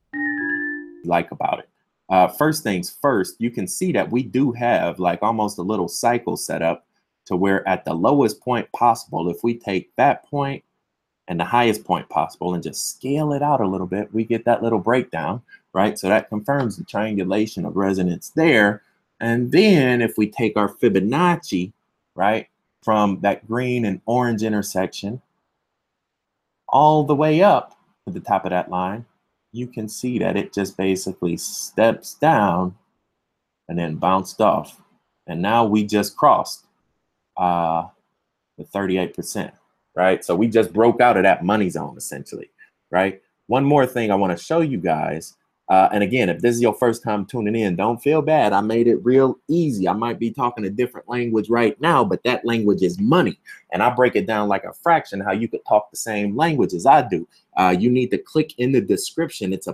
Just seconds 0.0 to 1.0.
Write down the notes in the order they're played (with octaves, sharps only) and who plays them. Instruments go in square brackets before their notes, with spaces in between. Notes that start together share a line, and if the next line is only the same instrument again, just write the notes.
[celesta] D4 A#6
A6
F4 G#6
A6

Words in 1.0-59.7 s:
like about it. Uh, first things first, you can see that we do have like almost a little cycle set up to where at the lowest point possible, if we take that point and the highest point possible and just scale it out a little bit, we get that little breakdown, right? So that confirms the triangulation of resonance there. And then if we take our Fibonacci, right, from that green and orange intersection all the way up to the top of that line, you can see that it just basically steps down and then bounced off. And now we just crossed uh, the 38%, right? So we just broke out of that money zone essentially, right? One more thing I want to show you guys uh, and again, if this is your first time tuning in, don't feel bad. I made it real easy. I might be talking a different language right now, but that language is money. And I break it down like a fraction how you could talk the same language as I do. Uh, you need to click in the description. It's a